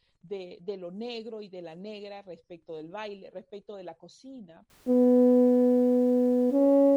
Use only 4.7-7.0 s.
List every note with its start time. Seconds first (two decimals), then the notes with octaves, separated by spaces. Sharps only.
4.89 B3
6.52 C#4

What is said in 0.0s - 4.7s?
de, de, lo negro y de la negra respecto del baile, respecto de la cocina,